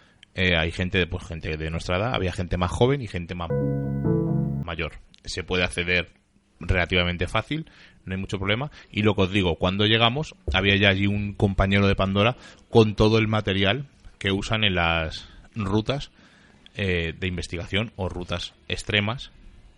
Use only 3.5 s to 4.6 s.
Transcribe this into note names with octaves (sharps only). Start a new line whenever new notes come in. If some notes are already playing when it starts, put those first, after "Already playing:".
Already playing: C#2 B4
C#3
C#2
E3 A4
C#2